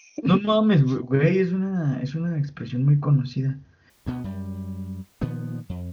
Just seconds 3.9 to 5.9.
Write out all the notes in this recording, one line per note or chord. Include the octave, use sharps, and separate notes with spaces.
D2 B2 B3
F#2 G3
A#2 D#3 F3 B3
F2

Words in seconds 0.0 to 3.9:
No mames, güey, es una, es una expresión muy conocida.